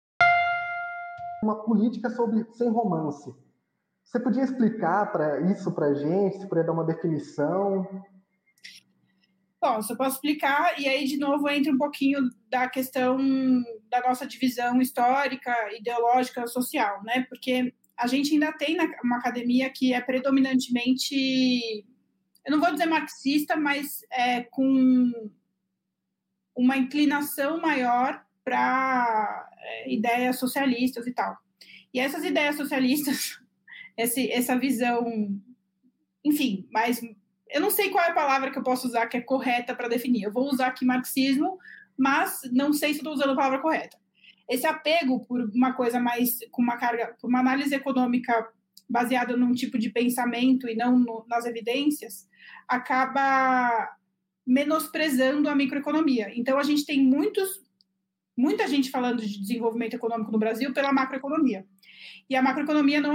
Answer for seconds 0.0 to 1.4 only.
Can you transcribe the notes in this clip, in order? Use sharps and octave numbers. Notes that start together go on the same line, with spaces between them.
F5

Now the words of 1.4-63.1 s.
uma política sobre, sem romance. Você podia explicar para isso para a gente? Se puder dar uma definição? Posso, posso explicar, e aí, de novo, entra um pouquinho da questão da nossa divisão histórica, ideológica, social, né? Porque a gente ainda tem uma academia que é predominantemente, eu não vou dizer marxista, mas é com uma inclinação maior para é, ideias socialistas e tal. E essas ideias socialistas, esse, essa visão, enfim, mas eu não sei qual é a palavra que eu posso usar que é correta para definir. Eu vou usar aqui marxismo, mas não sei se estou usando a palavra correta. Esse apego por uma coisa mais com uma carga, por uma análise econômica baseada num tipo de pensamento e não no, nas evidências, acaba menosprezando a microeconomia. Então a gente tem muitos muita gente falando de desenvolvimento econômico no Brasil pela macroeconomia. E a macroeconomia não